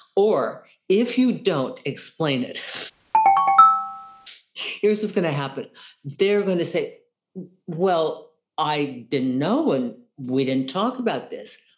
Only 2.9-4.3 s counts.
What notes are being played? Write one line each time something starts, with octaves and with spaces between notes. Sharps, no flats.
A5
G5
C#6
G5
E6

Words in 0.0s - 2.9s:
Or if you don't explain it,